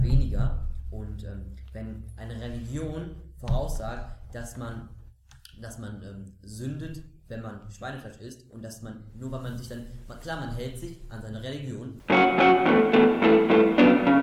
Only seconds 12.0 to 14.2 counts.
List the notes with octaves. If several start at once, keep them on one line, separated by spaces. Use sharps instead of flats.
F#2 C#3 F#3 C#4 F#4
F#2 C#3 F#3 C#4 F#4
E2 B2 A3
E2 B2 A3
G2 E3 A3
G2 E3 A3
C#3 F#3 B3 D4
C#3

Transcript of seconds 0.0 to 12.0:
weniger. Und ähm, wenn eine Religion voraussagt, dass man, dass man ähm, sündet, wenn man Schweinefleisch isst und dass man, nur weil man sich dann, klar, man hält sich an seine Religion,